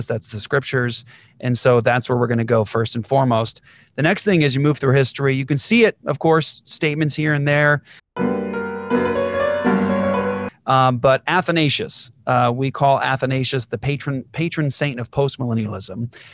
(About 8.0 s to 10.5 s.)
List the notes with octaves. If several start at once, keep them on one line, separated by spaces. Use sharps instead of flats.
F#2 D3 G3 A#3 B4
A#4
F#2 D3 A#3 B4
B4
C#5
C#5
D5
G1 G2 F#3 A#3
C#5
C#5
B4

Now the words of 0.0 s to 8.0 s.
That's the scriptures, and so that's where we're going to go first and foremost. The next thing is you move through history. You can see it, of course, statements here and there.